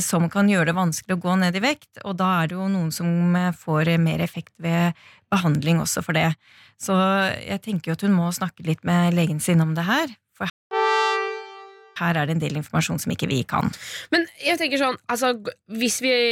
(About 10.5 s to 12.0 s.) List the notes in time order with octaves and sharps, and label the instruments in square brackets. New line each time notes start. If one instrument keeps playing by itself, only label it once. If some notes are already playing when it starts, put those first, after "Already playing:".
[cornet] G4 [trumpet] A4